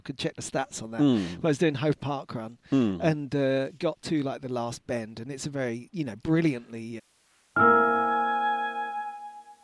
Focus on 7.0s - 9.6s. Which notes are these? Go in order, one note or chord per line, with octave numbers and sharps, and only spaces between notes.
A#3 C4 E4 G#5 E6 F6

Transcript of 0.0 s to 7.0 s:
Could check the stats on that. Mm. But I was doing Hove Park Run Mm. and uh, got to like the last bend, and it's a very you know brilliantly.